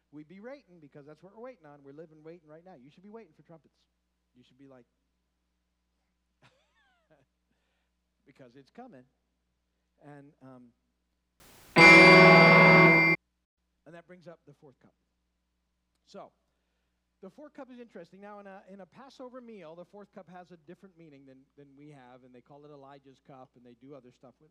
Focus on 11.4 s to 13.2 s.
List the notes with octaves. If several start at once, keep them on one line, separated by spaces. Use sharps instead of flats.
E3 F#3 C7 D7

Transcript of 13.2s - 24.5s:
and that brings up the fourth cup. So, the fourth cup is interesting. Now, in a, in a Passover meal, the fourth cup has a different meaning than, than we have, and they call it Elijah's cup, and they do other stuff with